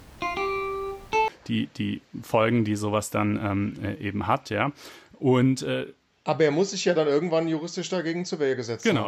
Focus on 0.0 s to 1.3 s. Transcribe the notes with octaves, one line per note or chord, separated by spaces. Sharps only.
F4
G4
A4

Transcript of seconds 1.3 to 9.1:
die, die Folgen, die sowas dann ähm, äh, eben hat, ja. Und äh, aber er muss sich ja dann irgendwann juristisch dagegen zur Wehr gesetzt genau.